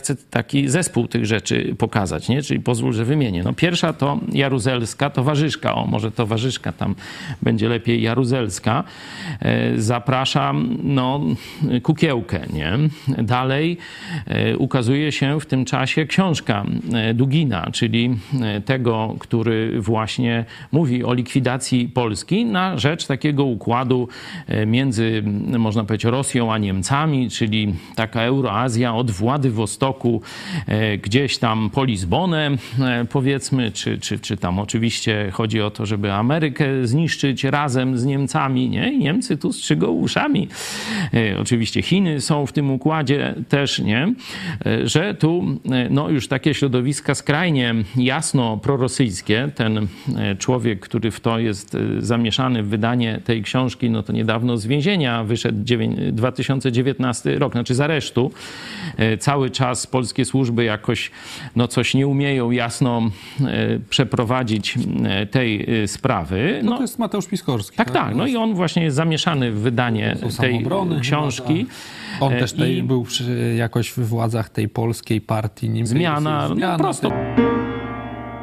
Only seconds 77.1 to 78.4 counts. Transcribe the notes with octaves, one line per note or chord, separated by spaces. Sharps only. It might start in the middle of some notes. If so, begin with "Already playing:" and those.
Already playing: C2 A#2
A#3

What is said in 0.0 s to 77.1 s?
chcę taki zespół zespół tych rzeczy pokazać, nie? Czyli pozwól, że wymienię. No pierwsza to Jaruzelska towarzyszka, o może towarzyszka tam będzie lepiej Jaruzelska. E, zapraszam, no, kukiełkę, nie? Dalej e, ukazuje się w tym czasie książka e, Dugina, czyli tego, który właśnie mówi o likwidacji Polski na rzecz takiego układu między, można powiedzieć, Rosją a Niemcami, czyli taka Euroazja od Władywostoku gdzieś tam po Lizbonę, e, powiedzmy, czy, czy, czy tam oczywiście chodzi o to, żeby Amerykę zniszczyć razem z Niemcami, nie? Niemcy tu strzygą uszami. E, oczywiście Chiny są w tym układzie też, nie? E, że tu no już takie środowiska skrajnie jasno prorosyjskie, ten człowiek, który w to jest zamieszany w wydanie tej książki, no to niedawno z więzienia wyszedł 2019 rok, znaczy z aresztu. Cały czas polskie służby jakoś no coś nie umieją jasno e, przeprowadzić e, tej e, sprawy. No, no to jest Mateusz Piskorski. Tak, tak. tak no i on właśnie jest zamieszany w wydanie tej książki. Tak. On też tej, był przy, jakoś w władzach tej polskiej partii. Zmiana, zmiana no, prosto